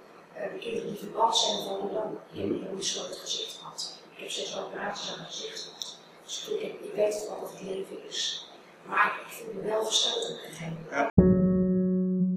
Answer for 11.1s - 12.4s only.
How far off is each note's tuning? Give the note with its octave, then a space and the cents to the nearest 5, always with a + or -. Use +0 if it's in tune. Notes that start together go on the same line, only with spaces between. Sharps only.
F#3 +0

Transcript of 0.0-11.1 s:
de kinderen die verband zijn van dan, die hebben heel iets het gezicht gehad. Ik heb zes operaties aan mijn gezicht gehad. Dus ik, ik, weet wat het leven is. Maar ik voel me wel versteld op een gegeven moment.